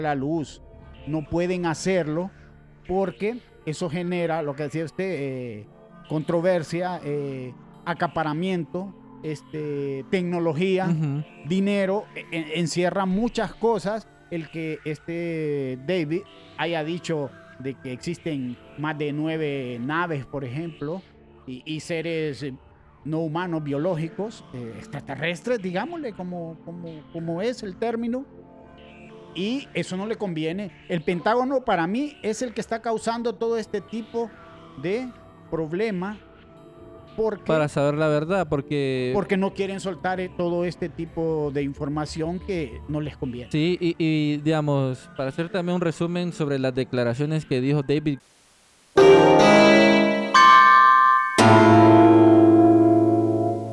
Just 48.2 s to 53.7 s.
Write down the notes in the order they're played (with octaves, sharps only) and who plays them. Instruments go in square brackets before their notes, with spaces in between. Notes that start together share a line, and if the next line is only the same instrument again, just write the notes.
[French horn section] D#3 C#4 [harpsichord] F3 [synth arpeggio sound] G4 [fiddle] A#4
[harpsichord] G#3 [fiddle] E4
[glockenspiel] C6 D6 G6 A6 C#7
[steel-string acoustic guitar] A2 C#3 A#3 E4 F4